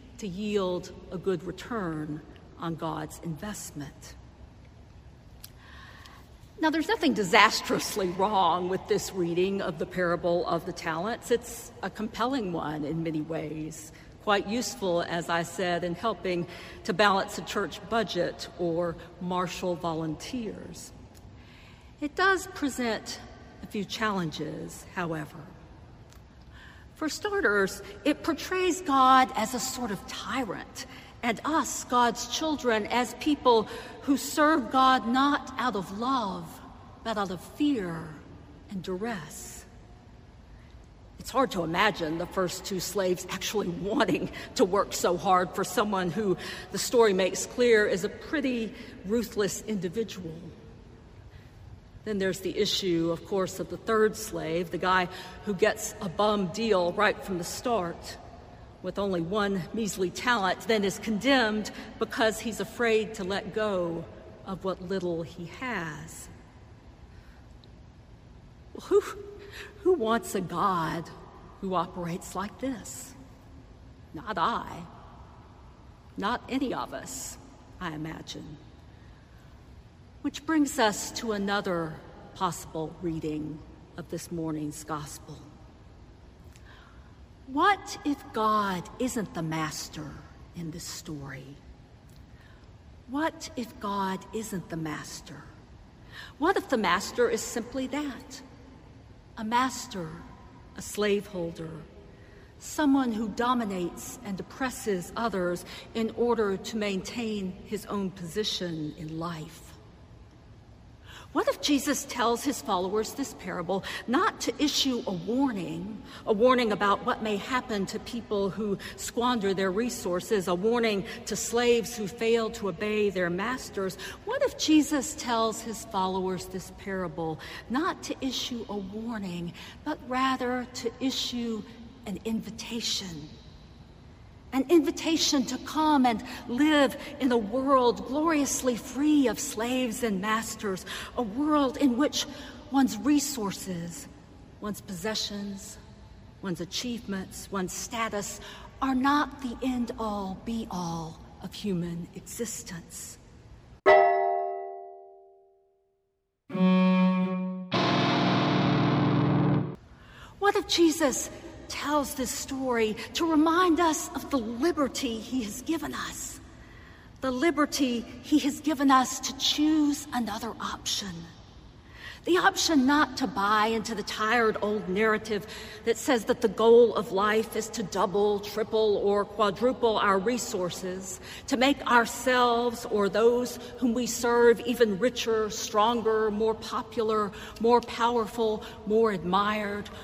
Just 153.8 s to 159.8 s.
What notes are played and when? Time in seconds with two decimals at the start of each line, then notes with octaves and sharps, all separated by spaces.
153.86 G4 A#4 D#5 F5 G5 A#5
156.53 F#3
157.74 E2 B2 D3 F#3 E4 F4